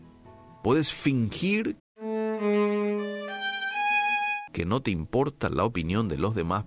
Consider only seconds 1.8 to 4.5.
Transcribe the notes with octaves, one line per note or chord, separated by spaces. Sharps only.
A3
G#3
D5
G5
G#5